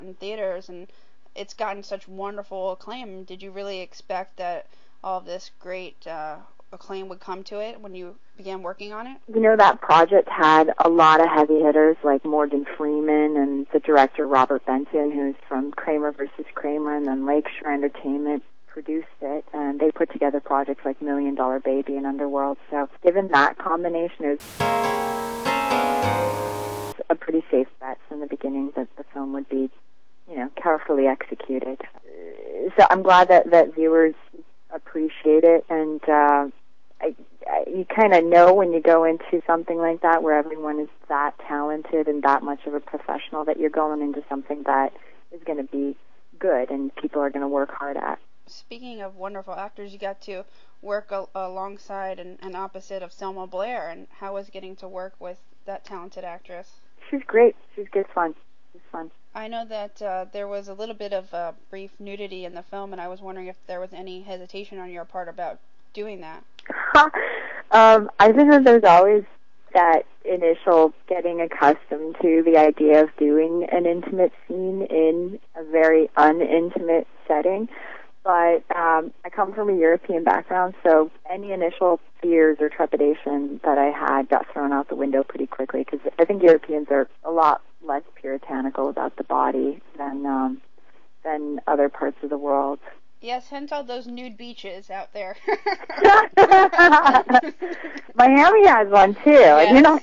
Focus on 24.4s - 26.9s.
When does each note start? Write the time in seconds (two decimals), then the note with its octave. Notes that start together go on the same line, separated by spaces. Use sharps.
24.60 G#3 A#3 F4 C#5 E5
24.83 E4 G4 C#5
25.45 C#4 C5 E5 A5 A#5 C6
25.70 G#3 B3 C#4 D4 F4
26.02 G#2 F3 C5 F#5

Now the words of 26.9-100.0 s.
was a pretty safe bet from the beginning that the film would be, you know, carefully executed. So, I'm glad that that viewers appreciate it, and uh, I, I, you kind of know when you go into something like that, where everyone is that talented and that much of a professional, that you're going into something that is going to be good and people are going to work hard at speaking of wonderful actors, you got to work a- alongside and, and opposite of Selma Blair, and how was getting to work with that talented actress? She's great. She's good fun. She's fun. I know that uh, there was a little bit of uh, brief nudity in the film, and I was wondering if there was any hesitation on your part about doing that. um, I think that there's always that initial getting accustomed to the idea of doing an intimate scene in a very unintimate setting but um, I come from a European background, so any initial fears or trepidation that I had got thrown out the window pretty quickly because I think Europeans are a lot less puritanical about the body than um, than other parts of the world. Yes, hence all those nude beaches out there. Miami has one too. Yes. You're not